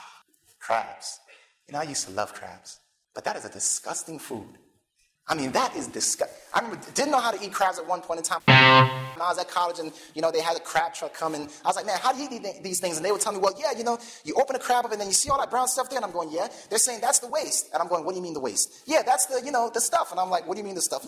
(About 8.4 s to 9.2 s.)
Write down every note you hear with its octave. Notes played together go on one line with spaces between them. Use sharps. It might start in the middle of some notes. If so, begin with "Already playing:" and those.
C3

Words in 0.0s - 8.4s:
crabs. You know, I used to love crabs, but that is a disgusting food. I mean, that is disgusting. I remember, didn't know how to eat crabs at one point in time.